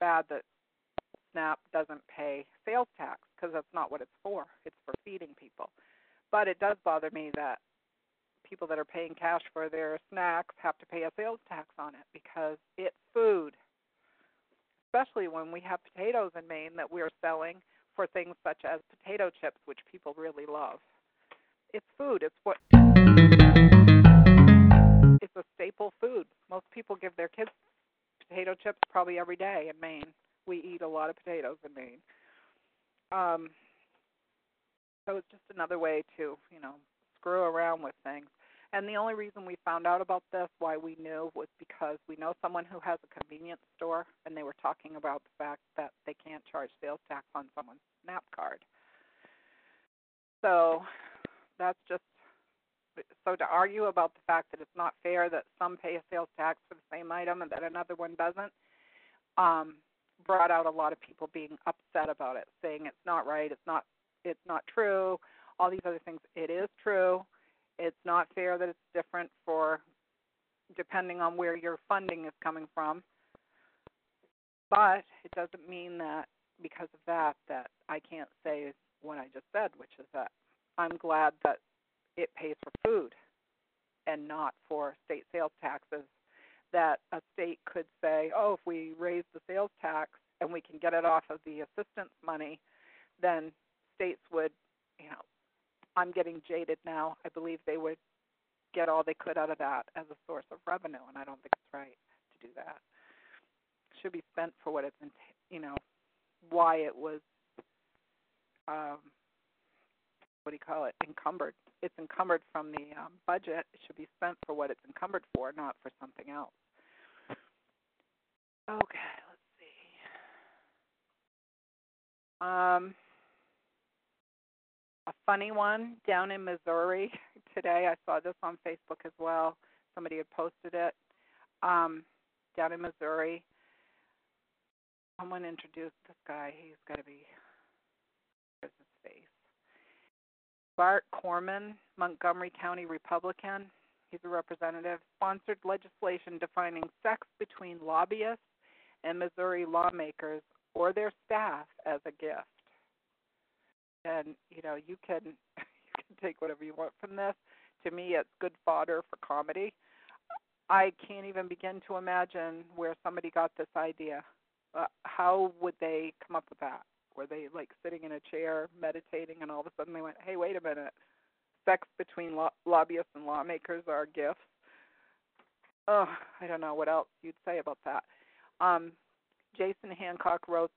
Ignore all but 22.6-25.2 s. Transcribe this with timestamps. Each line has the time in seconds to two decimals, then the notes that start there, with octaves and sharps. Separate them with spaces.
22.73 A#1 A#3
22.96 F#3
23.06 G#2
23.17 E3
23.32 E3
23.39 A#1 D#3
23.56 E3
23.72 G#2 F#3
23.88 D#3
24.04 G#1 E3
24.26 F#3
24.37 F#2 C#3
24.48 G#3
24.70 G#1
25.03 C#3